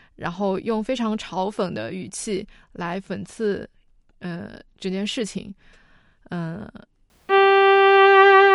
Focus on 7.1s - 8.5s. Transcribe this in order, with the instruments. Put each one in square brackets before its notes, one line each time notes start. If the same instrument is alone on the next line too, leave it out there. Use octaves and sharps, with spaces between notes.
[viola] G4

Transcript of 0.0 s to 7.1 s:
然后用非常嘲讽的语气来讽刺，呃，这件事情，嗯、